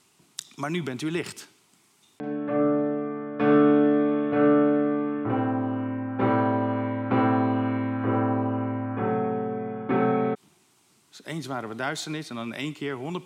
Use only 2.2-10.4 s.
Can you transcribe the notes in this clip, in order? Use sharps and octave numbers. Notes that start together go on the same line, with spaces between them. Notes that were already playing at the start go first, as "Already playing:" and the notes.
Already playing: D3 A3
D3 A3 D4
D3 A3 D4
D3 A3 D4
A2 G3 C4
A2 G3 C4
A2 G3 C4
A2 G3 C4
C3 F#3 A3
C3 F#3 A3